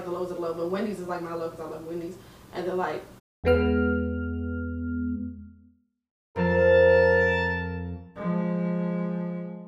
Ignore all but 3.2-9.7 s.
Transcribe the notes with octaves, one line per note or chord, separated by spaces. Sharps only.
E2 G#3 B3 F6
F2 F3 A#4 F5 A5
F3 G#3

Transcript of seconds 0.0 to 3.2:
the lowest of the low, but Wendy's is like my low because I love Wendy's. And then like